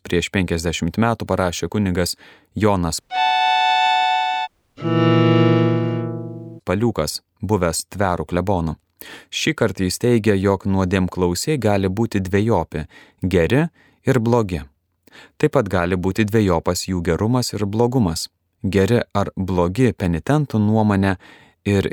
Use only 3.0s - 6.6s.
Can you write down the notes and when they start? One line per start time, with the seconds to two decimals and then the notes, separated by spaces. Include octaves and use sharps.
3.12 F#5 A5
4.82 A#2 D#3 E3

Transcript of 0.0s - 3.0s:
prieš 50 metų parašė kunigas Jonas